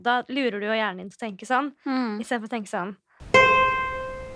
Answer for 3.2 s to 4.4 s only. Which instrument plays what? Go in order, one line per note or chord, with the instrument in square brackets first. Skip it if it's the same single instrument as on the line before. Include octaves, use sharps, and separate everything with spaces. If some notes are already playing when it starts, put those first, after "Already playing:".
[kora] C5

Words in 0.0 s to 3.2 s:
Da lurer du jo hjernen din til å tenke sånn. Mm. Istedenfor å tenke sånn